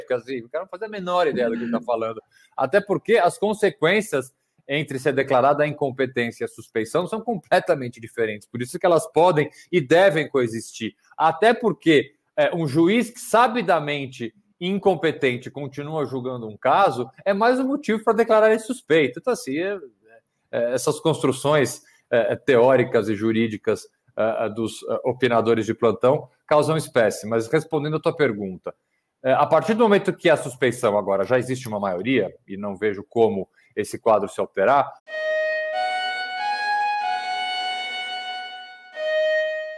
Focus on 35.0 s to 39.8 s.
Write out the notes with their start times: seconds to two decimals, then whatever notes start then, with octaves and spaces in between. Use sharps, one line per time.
35.09 D#5
35.74 F#5
36.37 G#5
37.02 F#5
38.94 D#5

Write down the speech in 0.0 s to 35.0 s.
porque assim, o cara não faz a menor ideia do que está falando. Até porque as consequências entre ser declarada a incompetência e a suspeição são completamente diferentes. Por isso que elas podem e devem coexistir. Até porque é, um juiz que sabidamente incompetente continua julgando um caso, é mais um motivo para declarar ele suspeito. Então, assim, é, é, essas construções é, teóricas e jurídicas uh, dos opinadores de plantão causam espécie. Mas respondendo a tua pergunta, a partir do momento que a suspeição agora já existe uma maioria, e não vejo como esse quadro se alterar,